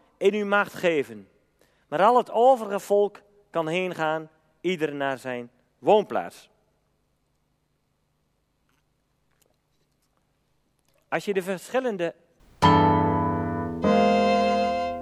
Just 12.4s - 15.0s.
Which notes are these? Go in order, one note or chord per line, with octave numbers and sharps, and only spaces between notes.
E2 G2 A4 B5 G7
G#3 A#3 C5 F5